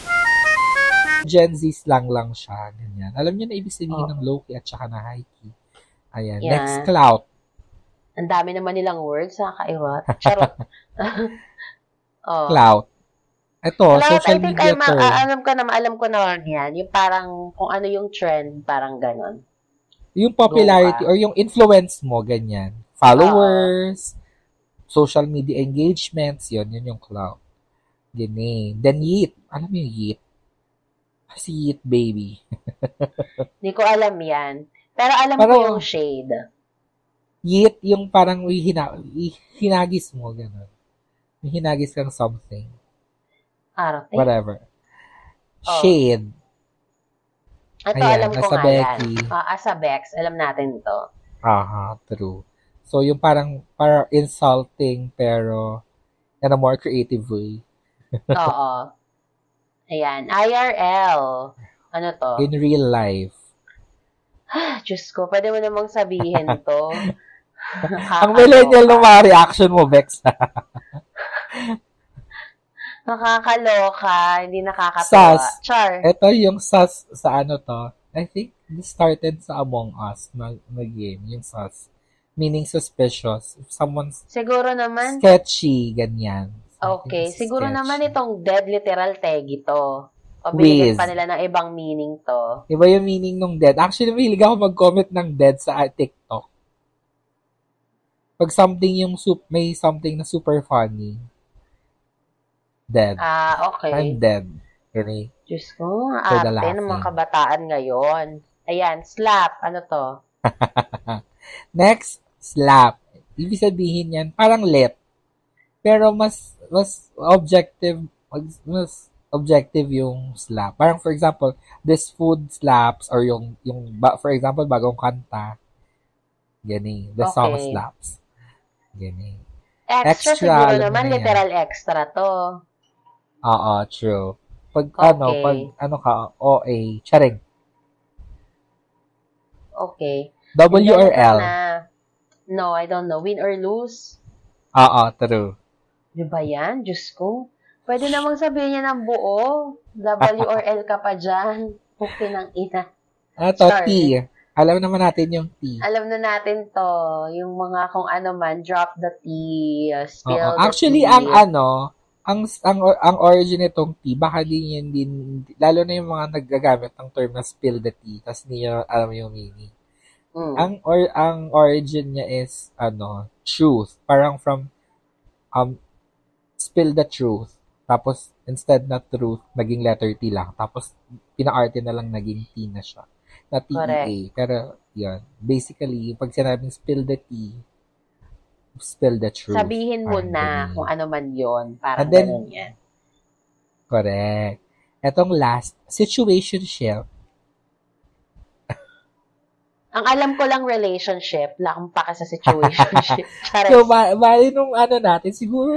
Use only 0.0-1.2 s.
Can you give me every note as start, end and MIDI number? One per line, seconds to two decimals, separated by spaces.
0.08 0.24 77
0.25 0.41 82
0.45 0.52 75
0.57 0.72 84
0.75 0.90 73
0.91 1.02 79
1.07 1.18 63